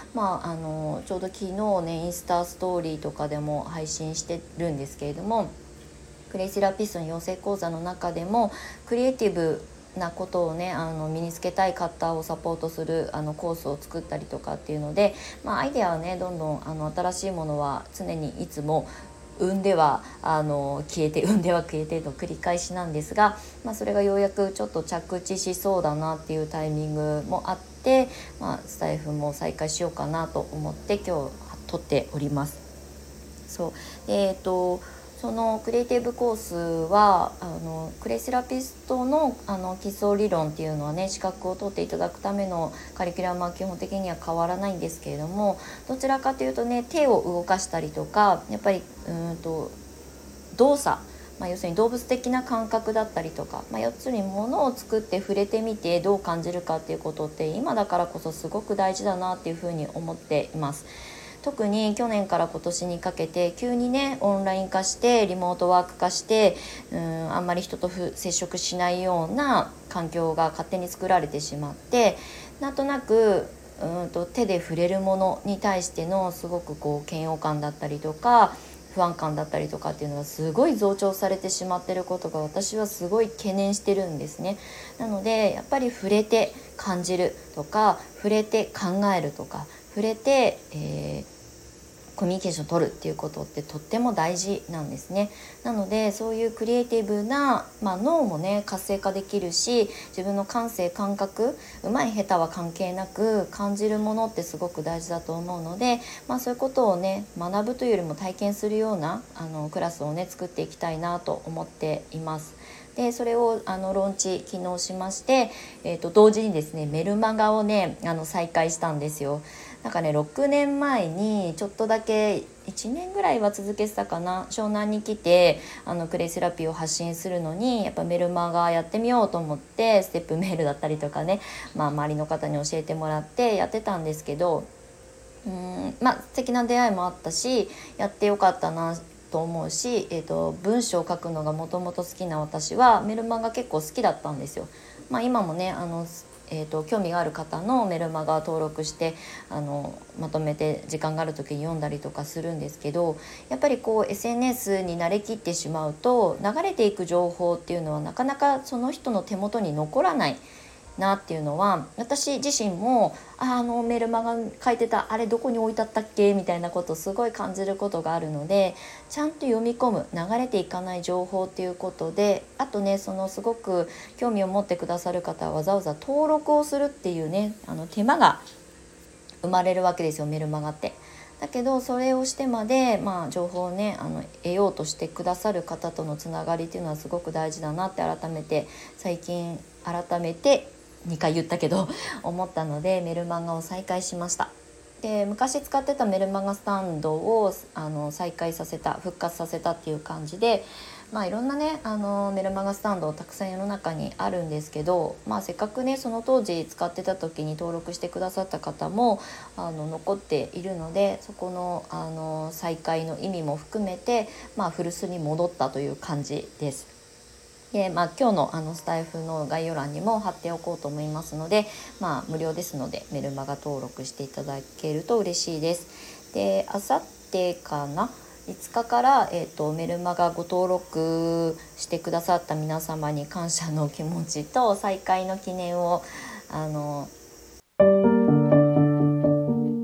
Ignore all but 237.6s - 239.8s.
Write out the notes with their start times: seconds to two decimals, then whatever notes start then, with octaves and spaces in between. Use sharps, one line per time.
237.80 G3 D5
238.04 A#3
238.28 D3
238.52 D3 D5
238.76 D3
239.00 D3
239.24 D3 D5
239.48 A#3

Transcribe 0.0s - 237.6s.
まあ、あのちょうど昨日ねインスタストーリーとかでも配信してるんですけれどもクレイセラピストの養成講座の中でもクリエイティブなことをねあの身につけたい方をサポートするあのコースを作ったりとかっていうので、まあ、アイデアはねどんどんあの新しいものは常にいつも産んではあの消えて 産んでは消えての繰り返しなんですが、まあ、それがようやくちょっと着地しそうだなっていうタイミングもあって、まあ、スタイフも再開しようかなと思って今日撮っております。そうでえっ、とそのクリエイティブコースはあのクレイセラピストのあの基礎理論っていうのはね資格を取っていただくためのカリキュラムは基本的には変わらないんですけれどもどちらかというとね手を動かしたりとかやっぱりうんと動作まあ、要するに動物的な感覚だったりとか、まあ、要するに物を作って触れてみてどう感じるかっていうことって今だからこそすごく大事だなっていうふうに思っています。特に去年から今年にかけて急にねオンライン化してリモートワーク化してうんあんまり人と接触しないような環境が勝手に作られてしまってなんとなくうんと手で触れるものに対してのすごくこう嫌悪感だったりとか不安感だったりとかっていうのがすごい増長されてしまってることが私はすごい懸念してるんですね。なのでやっぱり触れて感じるとか触れて考えるとか触れて、えーコミュニケーションを取るっていうことってとっても大事なんですねなのでそういうクリエイティブな、まあ、脳もね活性化できるし自分の感性感覚うまい下手は関係なく感じるものってすごく大事だと思うので、まあ、そういうことをね学ぶというよりも体験するようなあのクラスをね作っていきたいなと思っています。でそれをあのローンチ昨日しまして、えーと同時にですねメルマガをねあの再開したんですよ。なんかね6年前にちょっとだけ1年ぐらいは続けてたかな湘南に来てあのクレイセラピーを発信するのにやっぱメルマガやってみようと思ってステップメールだったりとかね、まあ、周りの方に教えてもらってやってたんですけどうんまあ素敵な出会いもあったしやってよかったなと思うし、えーと、文章を書くのがもともと好きな私はメルマガ結構好きだったんですよ。まあ、今もねあのえーと、興味がある方のメルマガ登録してあのまとめて時間がある時に読んだりとかするんですけど やっぱりこう SNS に慣れきってしまうと流れていく情報っていうのはなかなかその人の手元に残らない。なっていうのは私自身もあのメルマガ書いてたあれどこに置いてあったっけ？みたいなことをすごい感じることがあるのでちゃんと読み込む流れていかない情報っていうことであとねそのすごく興味を持ってくださる方はわざわざ登録をするっていうねあの手間が生まれるわけですよメルマガって。だけどそれをしてまで、まあ、情報をねあの得ようとしてくださる方とのつながりっていうのはすごく大事だなって改めて最近改めて 2回言ったけど 思ったのでメルマガを再開しましたで昔使ってたメルマガスタンドをあの再開させた復活させたっていう感じでまあいろんなねあのメルマガスタンドたくさん世の中にあるんですけど、まあ、せっかくねその当時使ってた時に登録してくださった方もあの残っているのでそこのあの再開の意味も含めて、まあ、古巣に戻ったという感じです。で、まあ、今日のあのスタイフの概要欄にも貼っておこうと思いますので、まあ、無料ですのでメルマガ登録していただけると嬉しいです。であさってかな？5日から、えーと、メルマガご登録してくださった皆様に感謝の気持ちと再開の記念を あの